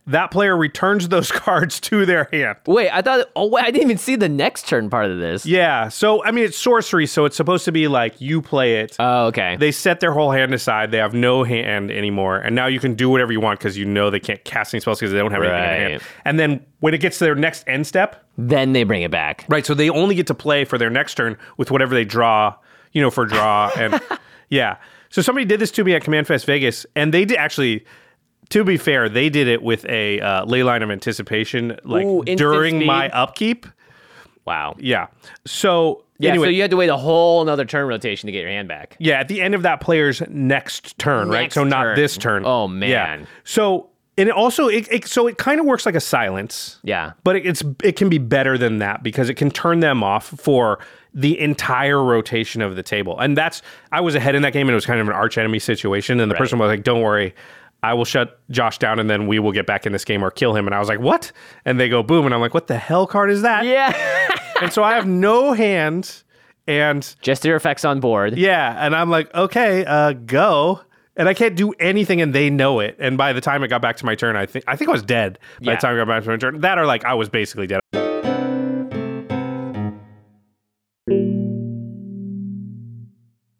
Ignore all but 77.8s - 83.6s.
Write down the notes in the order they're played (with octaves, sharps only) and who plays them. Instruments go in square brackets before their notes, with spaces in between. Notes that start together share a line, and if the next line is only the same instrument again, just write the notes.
[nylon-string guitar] D#4 F4 G4 A4 C#5 D#5
C3 B3 C4 D4
C3 A3
C3 B3 G#5
G#2
[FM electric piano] A#2 G3